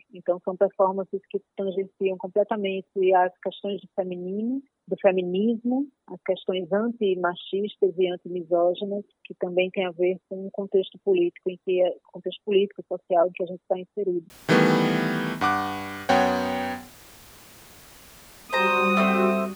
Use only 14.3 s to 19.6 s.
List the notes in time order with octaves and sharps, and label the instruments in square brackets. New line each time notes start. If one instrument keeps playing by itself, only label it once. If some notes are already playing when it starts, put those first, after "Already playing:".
[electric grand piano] D#3 E3 G3 A3 B3
G2 F#5 D6 F#6
F#2 B3 C#5 F#5 G5
[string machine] G3 F#4 [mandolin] C5 A#5 [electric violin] D#6
[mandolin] A3 C4 C5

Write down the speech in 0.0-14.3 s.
Então são performances que tangenciam completamente as questões do feminino, do feminismo, as questões antimachistas e antimisóginas, que também tem a ver com o contexto político em que é, contexto político e social em que a gente está inserido.